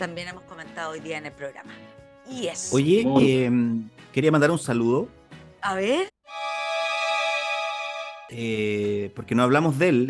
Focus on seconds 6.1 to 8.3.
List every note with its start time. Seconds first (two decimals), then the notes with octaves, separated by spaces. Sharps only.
6.29 D5 E5 G#5 D6 D#6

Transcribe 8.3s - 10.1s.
eh, porque no hablamos de él